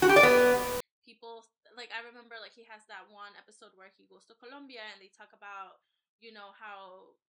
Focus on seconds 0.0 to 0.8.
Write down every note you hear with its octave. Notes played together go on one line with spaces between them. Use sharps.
F#4
G4
D5
B3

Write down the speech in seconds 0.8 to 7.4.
people like I remember like he has that one episode where he goes to Colombia and they talk about you know how